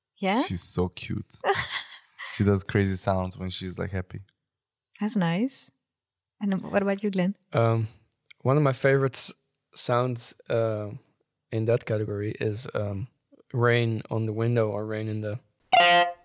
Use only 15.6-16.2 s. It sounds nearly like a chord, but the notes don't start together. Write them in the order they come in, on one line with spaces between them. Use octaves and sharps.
F#5 F5 C5